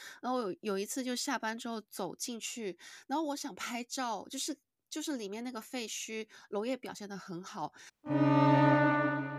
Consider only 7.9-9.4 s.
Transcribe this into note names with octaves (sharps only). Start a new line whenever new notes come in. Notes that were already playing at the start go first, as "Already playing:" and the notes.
C#3 D4 D#4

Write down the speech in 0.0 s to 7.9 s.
然后有有一次就下班之后走进去，然后我想拍照，就是就是里面那个废墟，娄烨表现的很好，